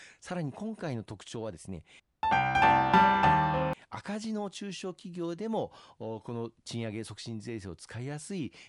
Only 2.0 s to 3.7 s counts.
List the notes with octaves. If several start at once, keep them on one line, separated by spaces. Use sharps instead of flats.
A5
C2 G5
G5
C2 A5
G3 A5
D#2 A5
C4